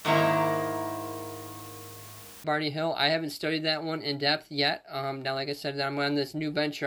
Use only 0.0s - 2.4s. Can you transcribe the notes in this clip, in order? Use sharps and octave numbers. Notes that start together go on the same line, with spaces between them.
G#2 D#3 A#3 E4 A#5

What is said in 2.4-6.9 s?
Barney Hill. I haven't studied that one in depth yet. Um, now like I said, I'm on this new venture.